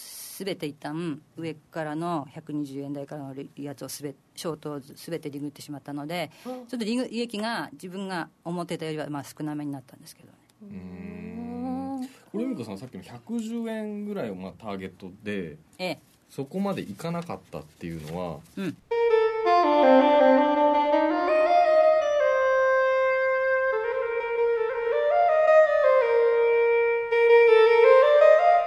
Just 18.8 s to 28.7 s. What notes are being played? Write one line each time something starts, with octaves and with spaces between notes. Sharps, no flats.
A#4
A4
F4
D4
C4
D4
C4
D4
D4
D4
D#4
F4
D#5
F5
D#5
D#5
D5
C5
A4
A#4
C5
A#4
A#4
A#4
A4
C5
A#4
D5
F5
D#5
D#5
D5
C5
A#4
A#4
A#4
A4
A#4
C5
D5
D#5
F5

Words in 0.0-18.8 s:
すべて一旦上からの120円台からのやつをすべショートをすべてリグってしまったのでちょっとリグ利益が自分が思ってたよりはまあ少なめになったんですけどね。うん。これ由美子さんさっきの110円ぐらいをまあターゲットでええ。そこまでいかなかったっていうのは、うん。